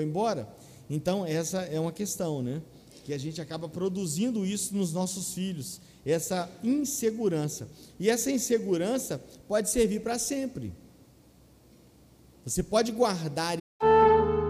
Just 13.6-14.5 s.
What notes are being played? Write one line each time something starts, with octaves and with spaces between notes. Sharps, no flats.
D#2 A4
G#3
G#3